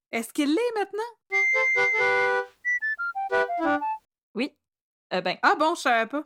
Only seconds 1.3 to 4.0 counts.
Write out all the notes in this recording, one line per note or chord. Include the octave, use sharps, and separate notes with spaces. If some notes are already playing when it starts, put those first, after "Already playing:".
G4 C7
A4 C5
G4 B4
A4
G4 B4
B6
A6
F6
G5
G4 B4 E5
F5
E4
D4 G5
A5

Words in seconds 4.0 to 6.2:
Oui. Euh, ben, Ah bon, je savais pas.